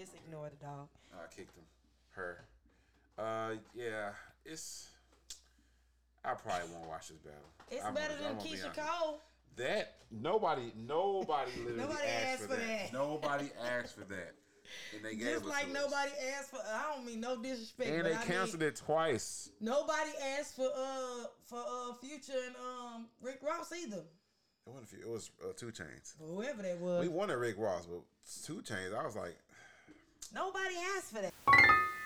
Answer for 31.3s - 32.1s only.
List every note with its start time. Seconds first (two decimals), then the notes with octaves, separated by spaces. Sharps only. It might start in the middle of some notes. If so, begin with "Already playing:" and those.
31.48 C#6
31.53 B6
31.58 C7
31.64 A6
31.69 D#6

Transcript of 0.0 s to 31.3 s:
Just ignore the dog. I kicked him. Her. Uh, yeah, it's. I probably won't watch this battle. It's I'm better gonna- I'm than gonna be Keyshia. Cole. That nobody, nobody literally Nobody asked, for that. Nobody asked for that, and they gave Just like to us. nobody asked for. I don't mean no disrespect, And but they I canceled mean, it twice. nobody asked for uh for uh Future and um Rick Ross either. It wasn't a few. It was uh, 2 Chainz. Whoever that was. We wanted Rick Ross, but 2 Chainz. I was like, nobody asked for that.